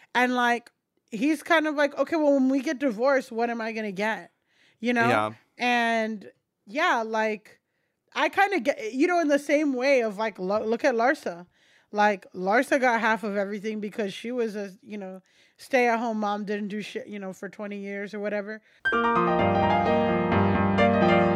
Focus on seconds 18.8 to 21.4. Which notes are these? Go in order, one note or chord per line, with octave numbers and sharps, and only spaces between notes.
G6
A#3 D6 F6
A#5 D6
F3 C6 D#6
D#5 G5
G2 D5 F5
D#5 G5
G2 A#5
F5 G#5
A#3 D#5 G5
F3
G2
G2
A#3 D5 F5
D#5
F3 G5
D5 F5